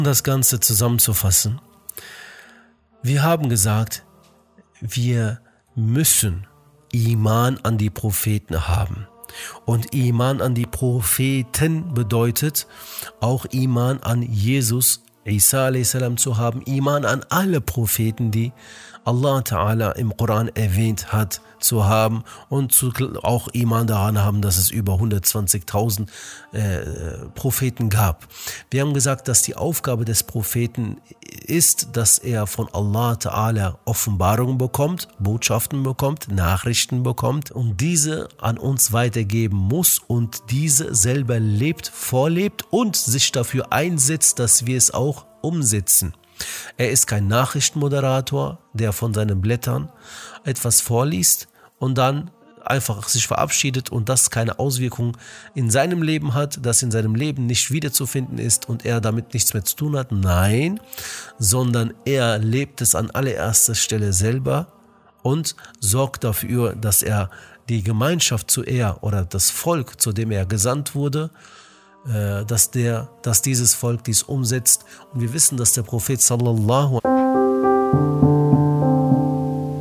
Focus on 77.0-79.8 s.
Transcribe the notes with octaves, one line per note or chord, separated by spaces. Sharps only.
C4
G4
G4
D3
D3
D3
C4
D3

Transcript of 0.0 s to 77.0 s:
das Ganze zusammenzufassen, wir haben gesagt, wir müssen Iman an die Propheten haben. Und Iman an die Propheten bedeutet auch Iman an Jesus Isa a.s. zu haben, Iman an alle Propheten, die Allah Ta'ala im Koran erwähnt hat, zu haben und zu, auch Iman daran haben, dass es über 120.000 äh, Propheten gab. Wir haben gesagt, dass die Aufgabe des Propheten ist, dass er von Allah Ta'ala Offenbarungen bekommt, Botschaften bekommt, Nachrichten bekommt und diese an uns weitergeben muss und diese selber lebt, vorlebt und sich dafür einsetzt, dass wir es auch umsetzen. Er ist kein Nachrichtenmoderator, der von seinen Blättern etwas vorliest und dann einfach sich verabschiedet und das keine Auswirkung in seinem Leben hat, das in seinem Leben nicht wiederzufinden ist und er damit nichts mehr zu tun hat. Nein, sondern er lebt es an allererster Stelle selber und sorgt dafür, dass er die Gemeinschaft zu er oder das Volk, zu dem er gesandt wurde, dass, der, dass dieses Volk dies umsetzt. Und wir wissen, dass der Prophet sallallahu